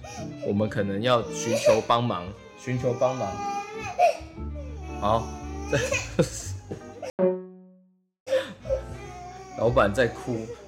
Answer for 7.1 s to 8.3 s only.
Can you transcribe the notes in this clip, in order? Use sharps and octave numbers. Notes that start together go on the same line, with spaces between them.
F#3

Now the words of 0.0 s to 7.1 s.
我们可能要寻求帮忙，寻求帮忙。好，这